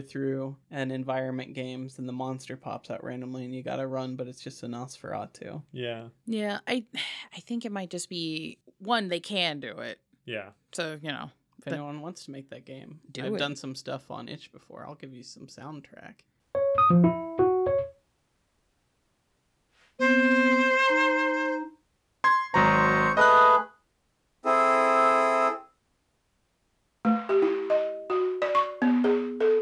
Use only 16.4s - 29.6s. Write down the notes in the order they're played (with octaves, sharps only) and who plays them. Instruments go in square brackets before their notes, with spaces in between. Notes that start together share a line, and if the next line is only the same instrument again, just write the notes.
[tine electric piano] C#5
D#6
F3
E4
F#4
C#5
[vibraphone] B3 C4 [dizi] C5
[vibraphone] D#4 A#5
[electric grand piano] C6 G#6
[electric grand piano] G#1 F#3 A#5 [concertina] C5 C#6
[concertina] A3 G#4 B4 [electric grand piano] D#5 D#6 F#6
[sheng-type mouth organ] C4 E4 G#4 A4
[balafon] A3
G4
E4
D#5
F#4
D5
C#6
B3
G#4
A4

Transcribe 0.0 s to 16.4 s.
through an environment games and the monster pops out randomly and you gotta run, but it's just a Nosferatu. Yeah, Yeah, I I think it might just be one they can do it. yeah. So, you know. If But- anyone wants to make that game, Do I've it. done some stuff on itch before. I'll give you some soundtrack.